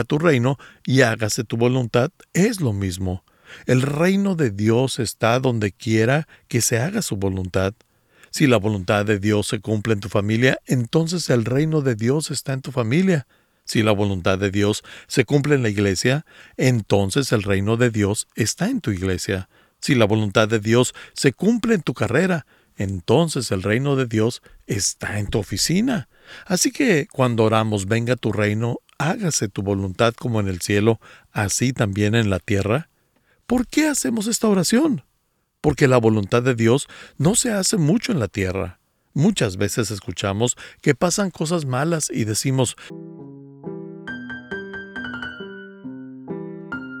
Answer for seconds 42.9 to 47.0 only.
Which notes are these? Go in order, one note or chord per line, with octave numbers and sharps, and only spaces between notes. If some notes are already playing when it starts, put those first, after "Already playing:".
Already playing: E3 G3
C#3
E3 G3
B2 G6
G6
G3 G6
G6
B2 G6
F#6
F6
F#6
G3
C3
E3 G3
C3 F6